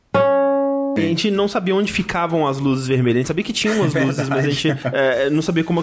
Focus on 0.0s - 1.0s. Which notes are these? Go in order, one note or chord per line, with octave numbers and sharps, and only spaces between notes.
C#4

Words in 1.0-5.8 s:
a gente não sabia onde ficavam as luzes vermelhas. A gente sabia que tinha umas luzes, mas a gente eh, não sabia como é